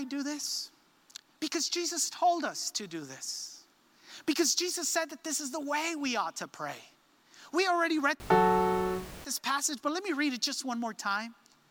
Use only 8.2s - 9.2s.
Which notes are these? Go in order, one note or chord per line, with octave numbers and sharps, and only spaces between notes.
F#3 F#4 A4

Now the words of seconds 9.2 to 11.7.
this passage, but let me read it just one more time.